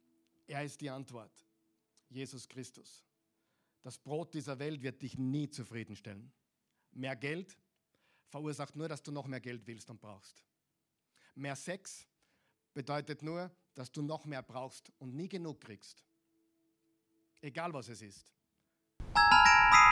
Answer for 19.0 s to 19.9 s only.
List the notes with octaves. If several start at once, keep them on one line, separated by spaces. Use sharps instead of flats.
G#5 A#5 E6 G#6
G#5 A5 B5 F6 F7
G#6 A#6 D7 E7
B5 D#6 E6 B6 C7 D#7